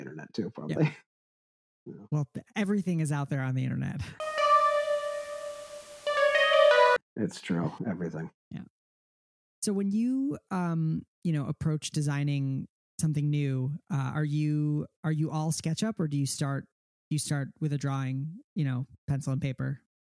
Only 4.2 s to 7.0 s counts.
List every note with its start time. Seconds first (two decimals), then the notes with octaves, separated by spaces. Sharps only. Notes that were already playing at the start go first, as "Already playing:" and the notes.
Already playing: D#5
4.38 D5
6.07 D5
6.17 C#5
6.35 D#5
6.53 D5
6.71 B4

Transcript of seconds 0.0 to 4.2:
internet too, probably. Well, everything is out there on the internet.